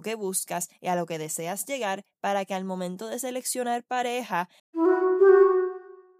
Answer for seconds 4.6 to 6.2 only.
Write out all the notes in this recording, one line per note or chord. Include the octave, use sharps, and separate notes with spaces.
E4
F#4
G4
F#4